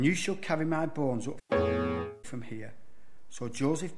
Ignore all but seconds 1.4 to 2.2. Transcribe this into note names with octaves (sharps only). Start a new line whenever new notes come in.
F2 A2 B3 G#4 C#5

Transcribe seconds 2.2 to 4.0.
from here. So Joseph